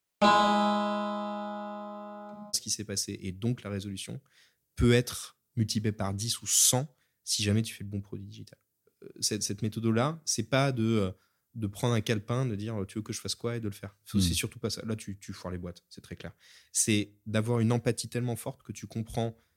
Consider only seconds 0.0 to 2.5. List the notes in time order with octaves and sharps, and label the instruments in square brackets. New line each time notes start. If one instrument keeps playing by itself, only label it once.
[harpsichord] G#3 E4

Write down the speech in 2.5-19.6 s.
ce qui s'est passé et donc la résolution peut être multipliée par 10 ou 100 si jamais tu fais le bon produit digital. Euh, cette, cette méthode-là, c'est pas de euh, de prendre un calepin, de dire tu veux que je fasse quoi et de le faire. C'est hmm. surtout pas ça. Là, tu, tu foires les boîtes, c'est très clair. C'est d'avoir une empathie tellement forte que tu comprends